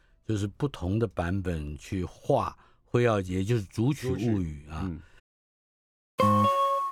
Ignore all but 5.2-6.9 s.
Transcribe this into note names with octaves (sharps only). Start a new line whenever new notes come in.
G#2 C5 C#6
C#5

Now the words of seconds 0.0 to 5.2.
就是不同的版本去画《辉耀节》，也就是《竹取物语》啊。嗯